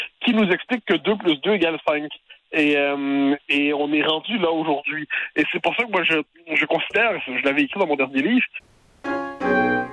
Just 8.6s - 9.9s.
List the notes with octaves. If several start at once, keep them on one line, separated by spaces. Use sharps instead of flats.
C#4 F4 G#5
B1 C4 C#4 G#4 G5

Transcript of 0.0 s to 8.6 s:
qui nous expliquent que 2 plus 2 égale 5. Et, euh, et on est rendu là aujourd'hui. Et c'est pour ça que moi, je, je considère, je l'avais écrit dans mon dernier livre,